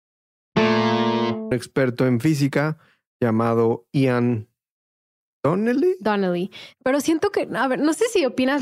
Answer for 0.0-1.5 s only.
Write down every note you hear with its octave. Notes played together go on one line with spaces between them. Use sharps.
A#2 A3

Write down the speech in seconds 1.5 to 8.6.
experto en física llamado Ian Donnelly. Donnelly. Pero siento que, a ver, no sé si opinas